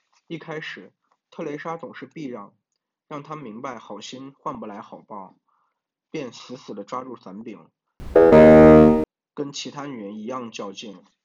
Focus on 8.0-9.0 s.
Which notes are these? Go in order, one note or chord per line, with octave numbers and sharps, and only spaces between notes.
E2
D#2 D#3